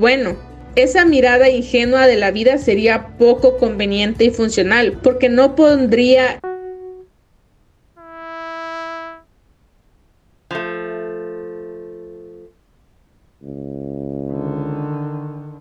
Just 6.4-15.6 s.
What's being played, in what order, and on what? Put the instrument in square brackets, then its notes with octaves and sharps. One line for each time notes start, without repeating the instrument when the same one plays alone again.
[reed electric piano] F#4
[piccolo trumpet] E4
[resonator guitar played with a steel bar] F3 A3
[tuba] C#2
[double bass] D3 D#3